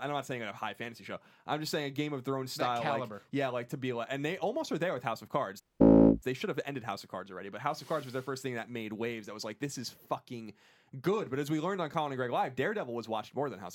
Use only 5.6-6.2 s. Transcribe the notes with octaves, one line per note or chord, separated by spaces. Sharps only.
A1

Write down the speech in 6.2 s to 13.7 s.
They should have ended House of Cards already, but House of Cards was their first thing that made waves. That was like, this is fucking good. But as we learned on Colin and Greg Live, Daredevil was watched more than House